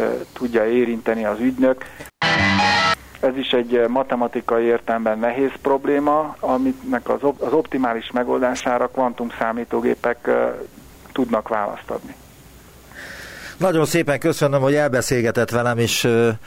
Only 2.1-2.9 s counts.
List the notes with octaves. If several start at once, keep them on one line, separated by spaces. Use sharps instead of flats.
E3 G3
G2
A#4 G#5
A#4 E5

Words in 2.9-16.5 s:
Ez is egy matematikai értelemben nehéz probléma, aminek az, az optimális megoldására kvantum számítógépek e, tudnak választ adni. Nagyon szépen köszönöm, hogy elbeszélgetett velem, és